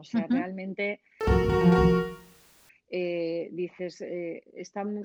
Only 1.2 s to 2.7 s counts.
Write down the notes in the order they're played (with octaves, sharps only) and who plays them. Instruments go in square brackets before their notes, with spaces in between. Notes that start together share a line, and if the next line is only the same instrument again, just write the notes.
[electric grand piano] A4
[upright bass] F3 [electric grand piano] F#4 A#4
[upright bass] F#3
[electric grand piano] F#4 A#4
[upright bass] F3
[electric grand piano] F#4 A#4
[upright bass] F3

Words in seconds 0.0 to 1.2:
O sea, realmente